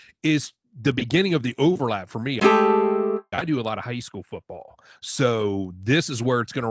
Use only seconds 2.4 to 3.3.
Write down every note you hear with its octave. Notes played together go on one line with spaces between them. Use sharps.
G#3 A3 B3 G4 A4